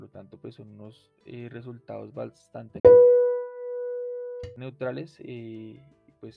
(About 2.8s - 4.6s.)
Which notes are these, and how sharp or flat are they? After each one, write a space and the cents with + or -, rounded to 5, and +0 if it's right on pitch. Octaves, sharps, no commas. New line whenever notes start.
B4 -15